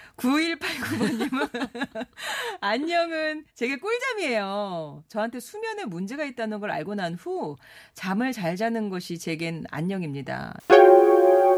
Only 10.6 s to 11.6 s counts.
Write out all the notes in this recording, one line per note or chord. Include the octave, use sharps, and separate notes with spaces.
F4 F#4 G#4 C#5 G5